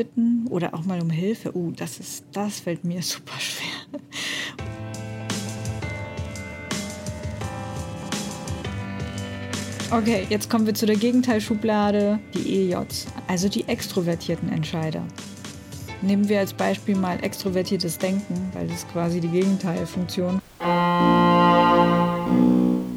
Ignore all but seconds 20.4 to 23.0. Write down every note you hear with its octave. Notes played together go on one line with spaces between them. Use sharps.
F3
A#1
B1